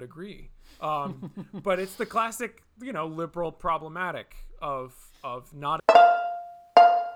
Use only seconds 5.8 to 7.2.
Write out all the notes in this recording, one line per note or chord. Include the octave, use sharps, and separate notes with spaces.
E5
F5
F5